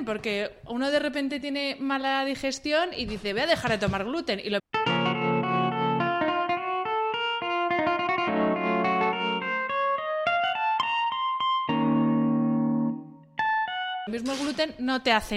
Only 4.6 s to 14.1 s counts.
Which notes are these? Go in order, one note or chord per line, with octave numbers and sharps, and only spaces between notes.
A4
C#3 F3 A#3 C#4 A#4
F#4
A4
F#4
A4
F4
D#4
F4
F4
F#4
A4
A#4
F4
F4
D#4
F4
F4
F#4
F4
F#3 A3 C#4 D#4
F4
F#4
A4
A#4
C5
C#5
D#5
F5
F#5
A5
C6
A#5
C6
C6
D#3 A#3 C#4 A#5
A5
F#5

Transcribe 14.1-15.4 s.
mismo el gluten no te hace